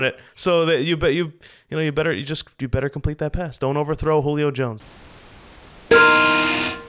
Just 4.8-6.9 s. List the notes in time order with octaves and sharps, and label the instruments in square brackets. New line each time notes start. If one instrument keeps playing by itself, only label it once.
[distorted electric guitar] E2 F4 [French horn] D#4 [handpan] A#4 [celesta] C6 F6 G#6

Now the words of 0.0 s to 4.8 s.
on it. So that you bet you you know you better you just you better complete that pass. Don't overthrow Julio Jones.